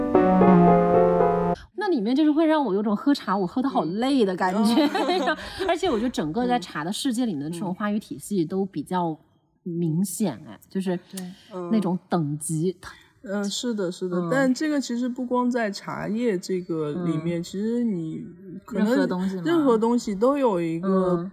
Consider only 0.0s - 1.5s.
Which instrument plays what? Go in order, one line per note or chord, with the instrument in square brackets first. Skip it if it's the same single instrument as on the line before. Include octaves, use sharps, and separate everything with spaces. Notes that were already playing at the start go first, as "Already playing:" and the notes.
Already playing: [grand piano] B3 D4
[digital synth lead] F#3 [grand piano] D4 F#4
[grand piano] F4 G#4
[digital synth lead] F#3
F3
[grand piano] F4 G#4
F#4 A4
G#4 B4